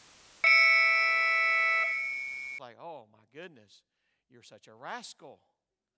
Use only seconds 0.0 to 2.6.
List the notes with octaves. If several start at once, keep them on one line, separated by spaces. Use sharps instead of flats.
E5 C#7 D7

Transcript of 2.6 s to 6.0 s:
like, oh my goodness, you're such a rascal.